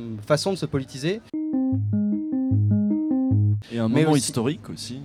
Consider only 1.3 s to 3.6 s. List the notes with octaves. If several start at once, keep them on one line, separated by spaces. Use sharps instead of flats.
D#4
C4
G#2
G#3
D#4
C4
G#2
G#3
D#4
C4
G#2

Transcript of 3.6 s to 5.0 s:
Et un moment historique aussi.